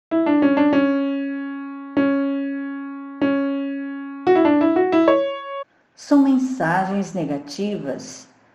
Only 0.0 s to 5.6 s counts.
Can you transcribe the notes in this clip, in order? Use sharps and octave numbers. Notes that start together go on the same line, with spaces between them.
E4
D4
C#4
D4
C#4
C#4
C#4
F#4
E4
D4
E4
F#4
E4
C#5